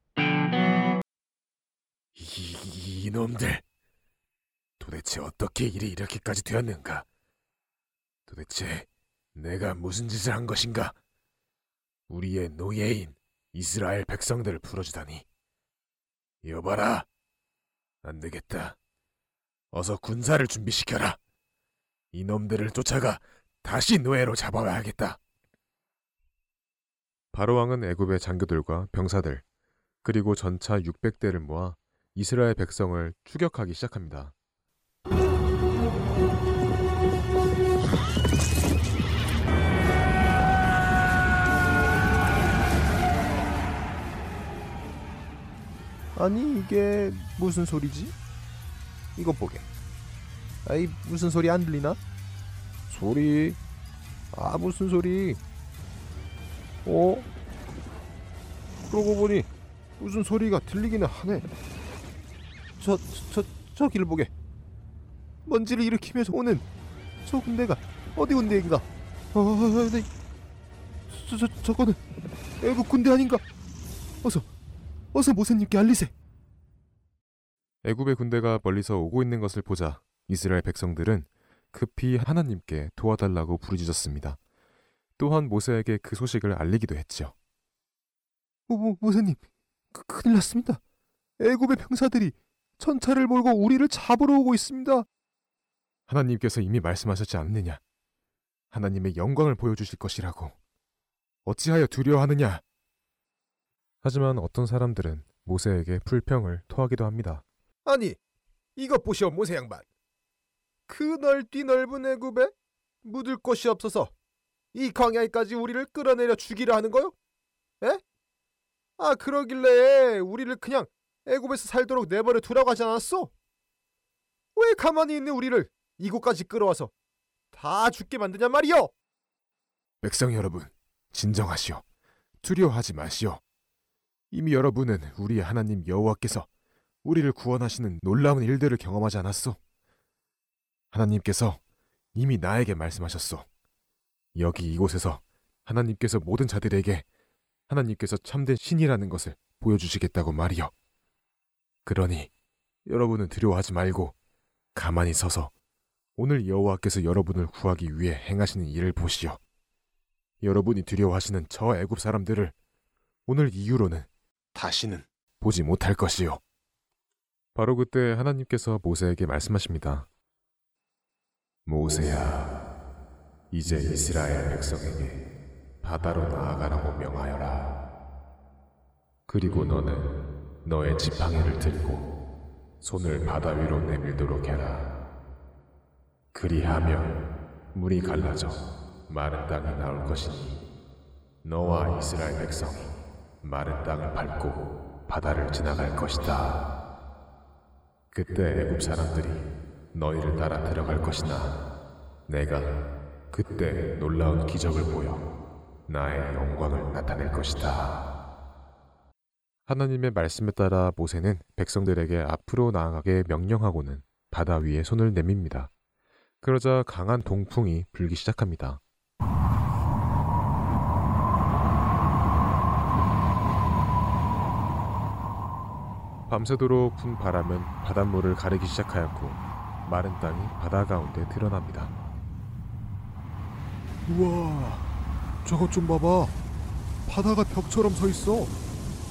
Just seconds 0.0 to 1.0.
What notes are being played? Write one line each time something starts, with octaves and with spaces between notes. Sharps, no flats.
B2 D3 F3 G5
E3 F#3 B3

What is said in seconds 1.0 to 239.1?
이, 이놈들! 도대체 어떻게 일이 이렇게까지 되었는가? 도대체 내가 무슨 짓을 한 것인가? 우리의 노예인 이스라엘 백성들을 풀어주다니. 여봐라! 안 되겠다. 어서 군사를 준비시켜라. 이놈들을 쫓아가 다시 노예로 잡아와야겠다. 바로왕은 애굽의 장교들과 병사들, 그리고 전차 600대를 모아 이스라엘 백성을 추격하기 시작합니다. 아니 이게 무슨 소리지? 이것 보게. 아이 무슨 소리 안 들리나? 소리. 아 무슨 소리? 어? 그러고 보니 무슨 소리가 들리기는 하네. 저, 저, 저 길을 보게. 먼지를 일으키면서 오는 저 군대가 어디 군대인가? 어, 네. 저, 저, 저거는 애국 군대 아닌가? 어서, 어서 모세님께 알리세. 애굽의 군대가 멀리서 오고 있는 것을 보자 이스라엘 백성들은 급히 하나님께 도와달라고 부르짖었습니다. 또한 모세에게 그 소식을 알리기도 했죠. 모, 모, 모세님, 그, 큰일 났습니다. 애굽의 병사들이 천차를 몰고 우리를 잡으러 오고 있습니다. 하나님께서 이미 말씀하셨지 않느냐? 하나님의 영광을 보여주실 것이라고. 어찌하여 두려워하느냐? 하지만 어떤 사람들은 모세에게 불평을 토하기도 합니다. 아니, 이것 보시오, 모세 양반. 그 넓디 넓은 애굽에 묻을 곳이 없어서 이 광야에까지 우리를 끌어내려 죽이려 하는 거요? 에? 아, 그러길래 우리를 그냥 애굽에서 살도록 내버려 두라고 하지 않았어? 왜 가만히 있는 우리를 이곳까지 끌어와서 다 죽게 만드냐 말이요? 백성 여러분, 진정하시오. 두려워하지 마시오. 이미 여러분은 우리 하나님 여호와께서 우리를 구원하시는 놀라운 일들을 경험하지 않았소? 하나님께서 이미 나에게 말씀하셨소. 여기 이곳에서 하나님께서 모든 자들에게 하나님께서 참된 신이라는 것을 보여주시겠다고 말이요. 그러니 여러분은 두려워하지 말고 가만히 서서 오늘 여호와께서 여러분을 구하기 위해 행하시는 일을 보시오. 여러분이 두려워하시는 저 애굽 사람들을 오늘 이후로는 다시는 보지 못할 것이요. 바로 그때 하나님께서 모세에게 말씀하십니다. 모세야, 이제 이스라엘 백성에게 바다로 나아가라고 명하여라. 그리고 너는 너의 지팡이를 들고 손을 바다 위로 내밀도록 해라. 그리하면 물이 갈라져 마른 땅이 나올 것이니 너와 이스라엘 백성이 마른 땅을 밟고 바다를 지나갈 것이다. 그때 애굽 사람들이 너희를 따라 들어갈 것이나 내가 그때 놀라운 기적을 보여 나의 영광을 나타낼 것이다. 하나님의 말씀에 따라 모세는 백성들에게 앞으로 나아가게 명령하고는 바다 위에 손을 내밉니다. 그러자 강한 동풍이 불기 시작합니다. 밤새도록 분 바람은 바닷물을 가리기 시작하였고 마른 땅이 바다 가운데 드러납니다. 우와, 저것 좀 봐봐. 바다가 벽처럼 서 있어.